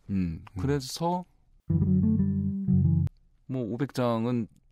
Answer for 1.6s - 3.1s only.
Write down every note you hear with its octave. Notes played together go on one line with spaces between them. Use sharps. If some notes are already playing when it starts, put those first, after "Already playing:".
F#2 D3 E3
G3
F#3
A3
G3
F#2 C#3 F#3
E3